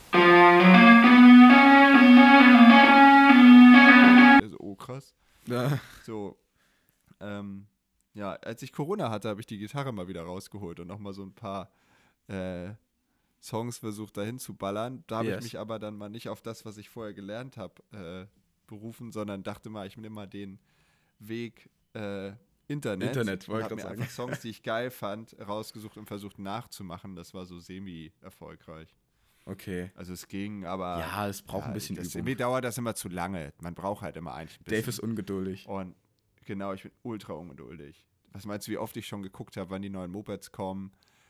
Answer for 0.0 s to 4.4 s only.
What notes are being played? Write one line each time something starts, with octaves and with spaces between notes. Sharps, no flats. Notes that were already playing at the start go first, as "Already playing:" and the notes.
F3
F#3
A#3
B3
C#4
B3
C#4
B3
A#3
C#4
C#4
B3
C#4
B3
B3
C#4